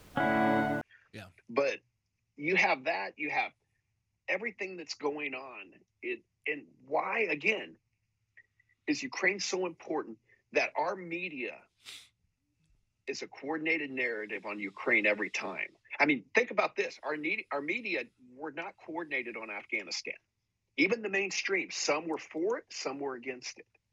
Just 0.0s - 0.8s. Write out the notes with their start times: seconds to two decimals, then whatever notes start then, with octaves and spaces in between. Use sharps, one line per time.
0.17 A2 D3 C#4 E4 F#5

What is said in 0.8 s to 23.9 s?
Yeah. But you have that. You have everything that's going on. It and why again is Ukraine so important that our media is a coordinated narrative on Ukraine every time. I mean, think about this: our need, our media were not coordinated on Afghanistan. Even the mainstream, some were for it, some were against it.